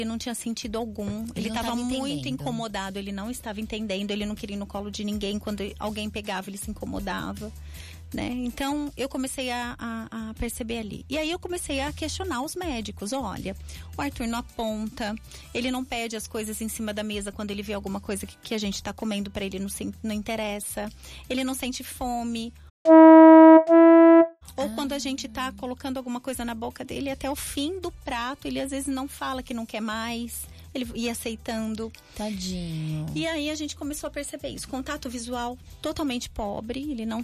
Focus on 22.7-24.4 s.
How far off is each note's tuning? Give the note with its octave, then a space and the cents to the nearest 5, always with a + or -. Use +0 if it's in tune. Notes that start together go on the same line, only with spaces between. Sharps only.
E4 -45
E4 +10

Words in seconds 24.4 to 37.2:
Ou quando a gente tá colocando alguma coisa na boca dele, até o fim do prato, ele às vezes não fala que não quer mais. Ele ia aceitando. Tadinho. E aí a gente começou a perceber isso. Contato visual totalmente pobre, ele não